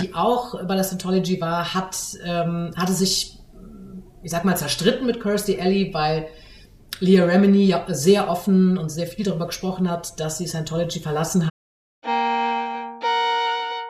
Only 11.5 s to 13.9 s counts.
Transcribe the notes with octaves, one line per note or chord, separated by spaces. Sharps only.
A#3 G5
A#4 F#5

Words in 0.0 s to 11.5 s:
die auch bei der Scientology war, hat, ähm, hatte sich, ich sag mal, zerstritten mit Kirstie Alley, weil Leah Remini ja sehr offen und sehr viel darüber gesprochen hat, dass sie Scientology verlassen